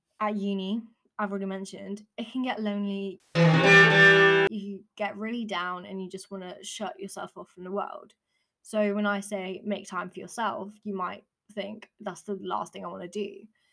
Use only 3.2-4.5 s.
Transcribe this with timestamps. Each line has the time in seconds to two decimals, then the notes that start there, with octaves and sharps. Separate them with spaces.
3.35 E3
3.45 D#3
3.53 C3 E3
3.63 E3 G3
3.83 A3
3.90 E3 G3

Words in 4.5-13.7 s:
You get really down and you just want to shut yourself off from the world. So when I say make time for yourself, you might think that's the last thing I want to do.